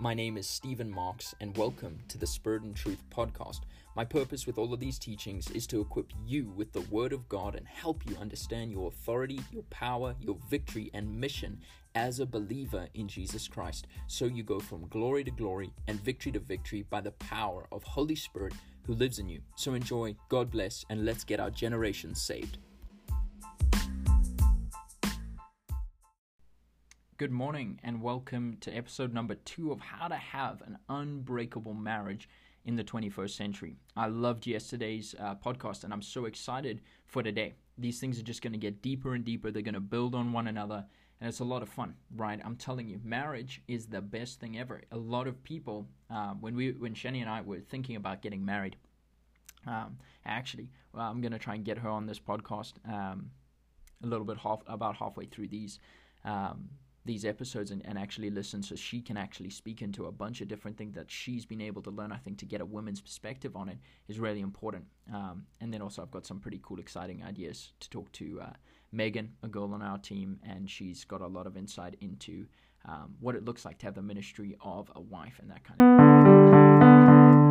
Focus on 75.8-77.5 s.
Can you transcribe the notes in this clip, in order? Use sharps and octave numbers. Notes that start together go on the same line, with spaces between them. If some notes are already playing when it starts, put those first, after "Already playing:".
Already playing: B3
D3
G3
D3
B3
D3